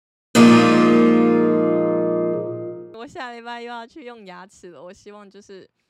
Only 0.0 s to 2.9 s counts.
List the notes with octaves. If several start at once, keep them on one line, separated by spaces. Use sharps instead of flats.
A#2 F3 G#3 A#3 D#4 F4